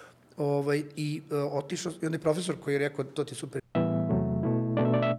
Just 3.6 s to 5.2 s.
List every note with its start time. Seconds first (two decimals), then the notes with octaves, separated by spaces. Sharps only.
3.75 A2 E3 G3 B3 E5
4.09 E2 C3 F#3 A3
4.43 B2 A3 E4
4.77 B2 A3 D4 D5
4.85 E5
4.94 D5
5.02 E5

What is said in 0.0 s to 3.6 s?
Ovaj, I uh, otišao, i onda je profesor koji je rekao, to ti je super